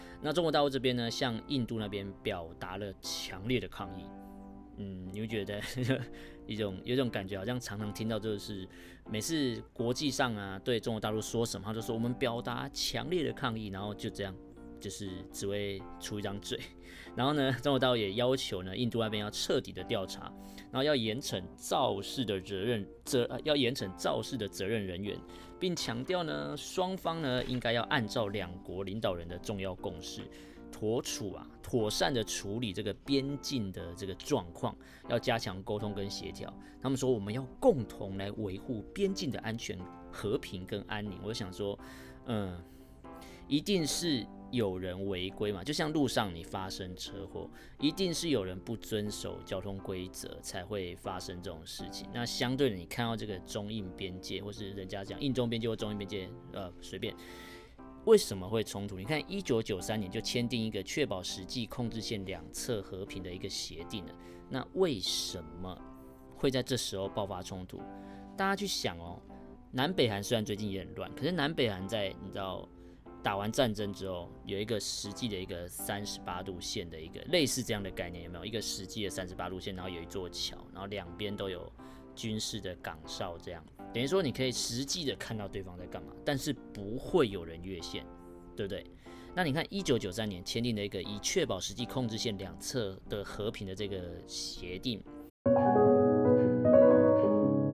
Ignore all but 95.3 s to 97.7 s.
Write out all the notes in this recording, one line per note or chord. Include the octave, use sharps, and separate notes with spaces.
B2 C#5
G#5
G#3 F#5
G#4
B2 C#5
D#4
B2 B4
F#3
B2 D#5
C#5
D#4 B4
C#5
D#4
G#3
C#3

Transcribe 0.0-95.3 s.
那中国大陆这边呢，向印度那边表达了强烈的抗议。嗯，你会觉得一种有种感觉，好像常常听到就是每次国际上啊，对中国大陆说什么，他就说我们表达强烈的抗议，然后就这样。就是只会出一张嘴，然后呢，中国大陆也要求呢，印度那边要彻底的调查，然后要严惩肇事的责任责，要严惩肇事的责任人员，并强调呢，双方呢应该要按照两国领导人的重要共识，妥处啊，妥善的处理这个边境的这个状况，要加强沟通跟协调。他们说我们要共同来维护边境的安全、和平跟安宁。我想说，嗯，一定是。有人违规嘛？就像路上你发生车祸，一定是有人不遵守交通规则才会发生这种事情。那相对的，你看到这个中印边界，或是人家讲印中边界或中印边界，呃，随便，为什么会冲突？你看，一九九三年就签订一个确保实际控制线两侧和平的一个协定了。那为什么会在这时候爆发冲突？大家去想哦，南北韩虽然最近也很乱，可是南北韩在你知道。打完战争之后，有一个实际的一个三十八度线的一个类似这样的概念，有没有一个实际的三十八度线？然后有一座桥，然后两边都有军事的岗哨，这样等于说你可以实际的看到对方在干嘛，但是不会有人越线，对不对？那你看一九九三年签订的一个以确保实际控制线两侧的和平的这个协定，